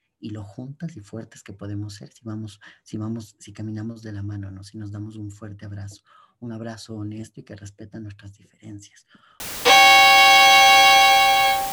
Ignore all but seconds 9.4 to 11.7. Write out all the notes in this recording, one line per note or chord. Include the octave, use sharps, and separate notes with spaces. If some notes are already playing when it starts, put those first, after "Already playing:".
C#5 G5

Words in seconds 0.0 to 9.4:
y lo juntas y fuertes que podemos ser si vamos, si vamos, si caminamos de la mano, ¿no? Si nos damos un fuerte abrazo, un abrazo honesto y que respeta nuestras diferencias.